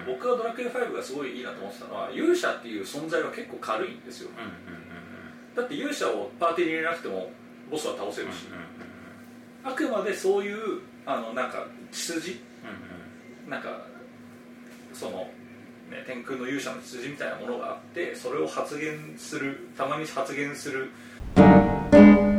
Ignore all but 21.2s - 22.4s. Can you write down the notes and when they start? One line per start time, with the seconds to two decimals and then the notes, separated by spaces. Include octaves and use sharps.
21.36 F#2 D3 G3 A#3 D#4
21.92 G#3 B3 D4